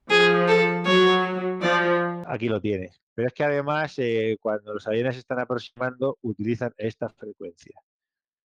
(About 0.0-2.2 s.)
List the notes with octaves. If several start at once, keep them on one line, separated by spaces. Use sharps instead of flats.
F3 G#4
A4
F#3 C#5
F3 D5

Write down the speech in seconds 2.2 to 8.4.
aquí lo tienes. Pero es que además, eh, cuando los aviones se están aproximando, utilizan esta frecuencia.